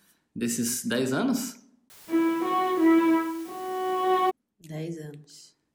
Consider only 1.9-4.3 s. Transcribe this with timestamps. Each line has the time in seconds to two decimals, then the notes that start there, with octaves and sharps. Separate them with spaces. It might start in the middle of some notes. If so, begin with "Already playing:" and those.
2.09 E4
2.44 F#4
2.80 E4
3.50 F#4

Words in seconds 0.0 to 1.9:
Desses 10 anos?